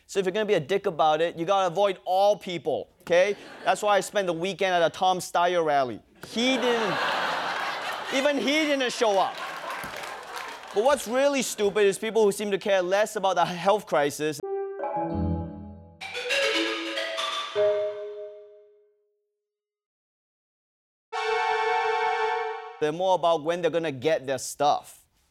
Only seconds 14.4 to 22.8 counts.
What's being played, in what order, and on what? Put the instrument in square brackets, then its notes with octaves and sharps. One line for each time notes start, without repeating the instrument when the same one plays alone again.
[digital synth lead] G4
[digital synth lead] E4 [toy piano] C#5 D5 G#5
[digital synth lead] E3 [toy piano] D5
[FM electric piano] F2 G#3 D4
[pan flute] G5
B4
C#5
A4
E4
D#6
C#5
E5
D6
D6
[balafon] G#4 D#5
[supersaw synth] A4 A#4 F#5 G5 A5 C#6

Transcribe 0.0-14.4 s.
So if you're gonna be a dick about it, you gotta avoid all people. Okay? That's why I spent the weekend at a Tom Steyer rally. He didn't, even he didn't show up. But what's really stupid is people who seem to care less about the health crisis